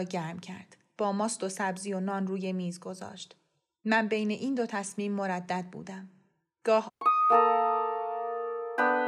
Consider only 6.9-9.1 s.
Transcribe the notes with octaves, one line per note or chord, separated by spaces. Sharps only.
C#6 D#6
A#3 A4 A#5
B3 D4 B4 G5